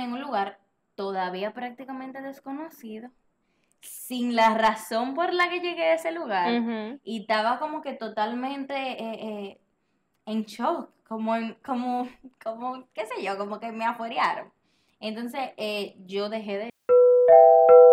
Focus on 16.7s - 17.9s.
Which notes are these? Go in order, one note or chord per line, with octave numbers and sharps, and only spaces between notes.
B4
E5 G5
B4